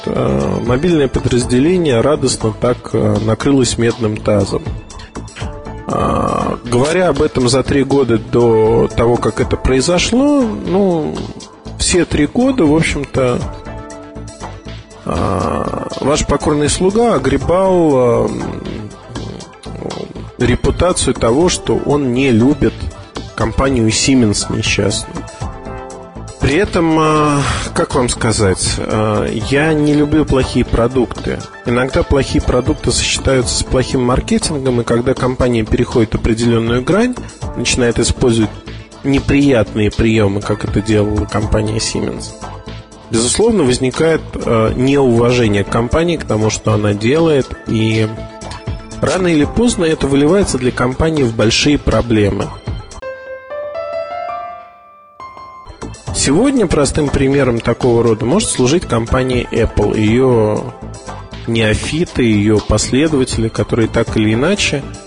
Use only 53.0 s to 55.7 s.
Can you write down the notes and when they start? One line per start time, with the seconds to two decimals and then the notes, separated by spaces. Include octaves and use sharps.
53.02 C5
53.26 C5
53.50 D5
53.63 D5
53.75 E5
53.93 E5
54.11 F5
54.29 D6
55.20 C6
55.37 C6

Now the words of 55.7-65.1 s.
Сегодня простым примером такого рода может служить компания Apple, ее неофиты, ее последователи, которые так или иначе